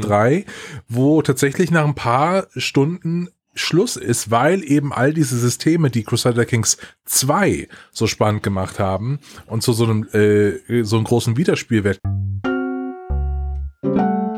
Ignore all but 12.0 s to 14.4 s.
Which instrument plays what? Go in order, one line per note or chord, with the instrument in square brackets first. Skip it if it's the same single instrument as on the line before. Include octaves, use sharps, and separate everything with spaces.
[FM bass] G2
[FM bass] C4 [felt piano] F#4 F6
[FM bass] C#2
[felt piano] C#3 G3 C4
[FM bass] G3 [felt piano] A3 F#5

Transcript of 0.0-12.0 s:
3, wo tatsächlich nach ein paar Stunden Schluss ist, weil eben all diese Systeme, die Crusader Kings 2 so spannend gemacht haben und zu so einem äh, so einen großen Wiederspielwert